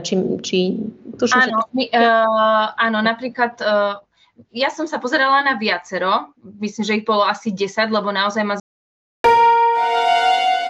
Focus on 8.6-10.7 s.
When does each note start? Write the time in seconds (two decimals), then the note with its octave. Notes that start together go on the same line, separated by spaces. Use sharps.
9.24 A#4
9.78 F5 F#5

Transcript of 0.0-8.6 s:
Či, či tuším, áno, že... my, uh, áno, napríklad uh, ja som sa pozerala na viacero, myslím, že ich bolo asi 10, lebo naozaj ma